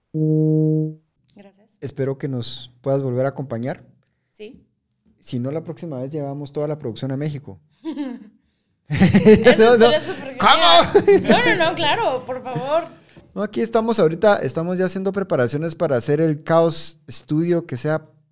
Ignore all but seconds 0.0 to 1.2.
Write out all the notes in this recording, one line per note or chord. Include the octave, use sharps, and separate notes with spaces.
D#3